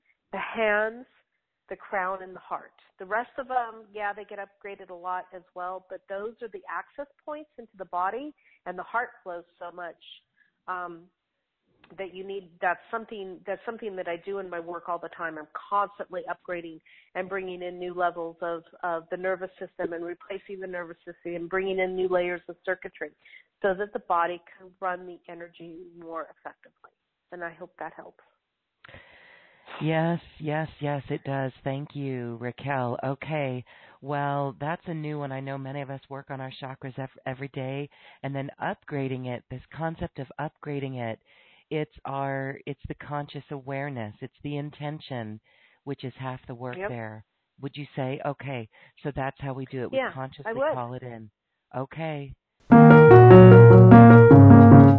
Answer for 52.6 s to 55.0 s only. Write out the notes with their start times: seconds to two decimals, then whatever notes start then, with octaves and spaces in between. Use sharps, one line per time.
52.71 D#3 A#3
52.90 A#4
53.11 A#2 F#4
53.30 F#3
53.51 A#4
53.70 F#3
53.91 A#3
54.10 A#4
54.30 G#2 C#3
54.50 A#3
54.71 C#3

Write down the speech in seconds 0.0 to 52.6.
the hands, the crown and the heart. The rest of them, yeah, they get upgraded a lot as well, but those are the access points into the body and the heart flows so much um, that you need that's something that's something that I do in my work all the time. I'm constantly upgrading and bringing in new levels of of the nervous system and replacing the nervous system and bringing in new layers of circuitry so that the body can run the energy more effectively. And I hope that helps. Yes, yes, yes, it does. Thank you, Raquel. Okay. Well, that's a new one. I know many of us work on our chakras every day and then upgrading it, this concept of upgrading it, it's our it's the conscious awareness, it's the intention which is half the work yep. there. Would you say, okay, so that's how we do it. We yeah, consciously call it in. Okay.